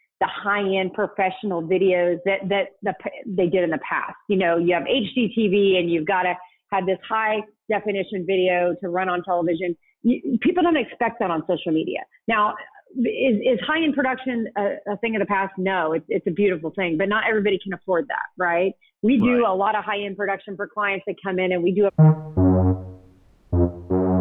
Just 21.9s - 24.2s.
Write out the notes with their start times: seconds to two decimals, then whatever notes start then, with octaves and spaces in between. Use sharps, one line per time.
21.98 D#3
22.37 F#2
23.52 F2
23.90 F#2